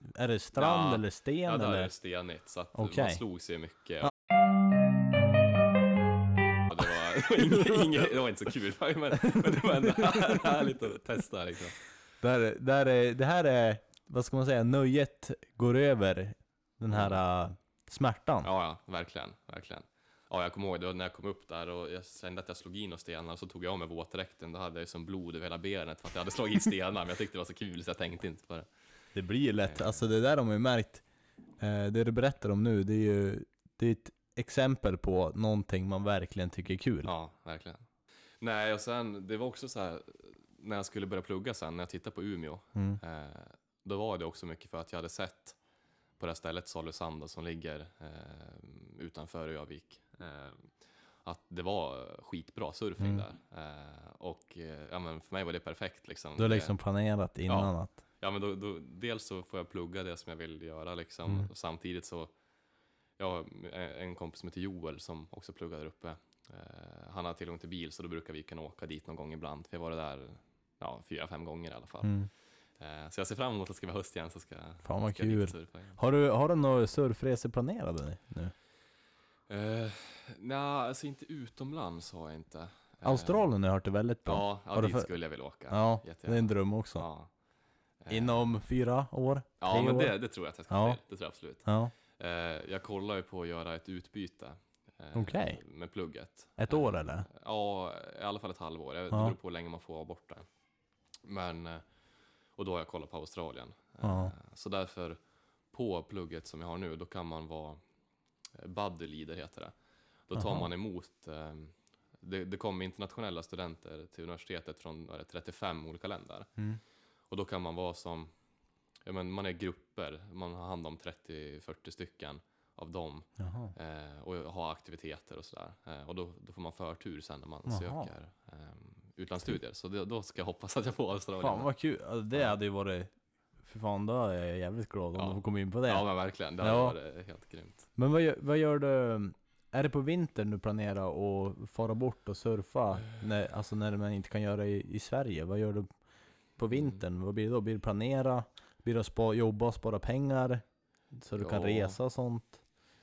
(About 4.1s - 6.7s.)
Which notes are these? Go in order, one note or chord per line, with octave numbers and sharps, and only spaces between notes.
G3 F5
C3 D#5
G#2 D5
D#5
G3 D#5
C5
G2 G#4
G3 G4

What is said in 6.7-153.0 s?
och det var, det var, inget, det var inte så kul men, men det var ändå här- härligt att testa liksom. Där, där är, det här är, vad ska man säga, nöjet går över den här äh, smärtan. Ja, ja, verkligen, verkligen. Ja, jag kommer ihåg det när jag kom upp där och jag kände att jag slog in och stenar och så tog jag av mig våtdräkten, då hade jag som blod över hela benet för att jag hade slagit i stenar men jag tyckte det var så kul så jag tänkte inte på det. Det blir ju lätt, alltså det där har man ju märkt. Eh, det du berättar om nu, det är ju det är ett exempel på någonting man verkligen tycker är kul. Ja, verkligen. Nej, och sen, det var också så här, när jag skulle börja plugga sen, när jag tittade på Umeå, Mm. eh, då var det också mycket för att jag hade sett på det här stället, Salusanda, som ligger eh, utanför Övik, eh, att det var skitbra surfing Mm. där. Eh, och eh, ja, men för mig var det perfekt. Liksom. Du har liksom planerat innan att... Ja, men då, då, dels så får jag plugga det som jag vill göra liksom, Mm. och samtidigt så jag har en kompis som heter Joel som också pluggar där uppe. Eh, han har tillgång till bil så då brukar vi kunna åka dit någon gång ibland. Vi har varit där ja, fyra, fem gånger i alla fall. Mm. Eh, så jag ser fram emot att det ska vara höst igen så ska, Fan vad ska kul. surfa igen. Har du, har du några surfresor planerade nu? Eh, Nej, alltså inte utomlands har jag inte. Eh, Australien har jag hört är väldigt bra. Ja, ja Har dit för- skulle jag vilja åka. Ja, det Jättegärna. är en dröm också. Ja. Inom fyra år? Ja, men år? det, det tror jag att jag ska Ja. till. Det tror jag absolut. Ja, Eh, jag kollar ju på att göra ett utbyte eh, Okej. med plugget. ett år eller? Ja, i alla fall ett halvår. Det beror på hur länge man får vara borta. Men, och då har jag kollat på Australien. Ja. Eh, Så därför, på plugget som jag har nu, då kan man vara eh, buddy leader heter det. Då tar Aha. man emot, eh, det, det kommer internationella studenter till universitetet från det, 35 olika länder. Mm. Och då kan man vara som, men man är grupper, man har hand om 30-40 stycken av dem eh, och ha aktiviteter och sådär. Eh, och då, då får man förtur sen när man Jaha. söker eh, utlandsstudier. Så det, då ska jag hoppas att jag får Australien. Fan vad kul, Alltså, det hade ju varit... För fan, då är jag jävligt glad om Ja. du får komma in på det. Ja men verkligen, det hade Ja. varit helt grymt. Men vad gör, vad gör du? Är det på vintern du planerar att fara bort och surfa? När, alltså när man inte kan göra det i, i Sverige? Vad gör du på vintern? Vad blir det då? Blir det planera? Blir det spa, jobba och spara pengar? Så du kan Ja. resa och sånt?